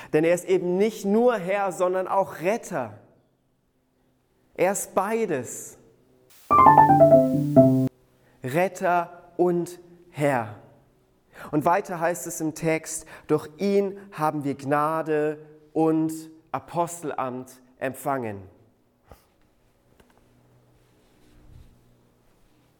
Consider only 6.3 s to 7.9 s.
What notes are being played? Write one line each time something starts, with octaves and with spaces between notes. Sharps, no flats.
D6
C6
D3 A5
A5
D3 G5
E5
C4 E5
D3
C3 E5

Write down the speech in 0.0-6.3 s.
Denn er ist eben nicht nur Herr, sondern auch Retter. Er ist beides.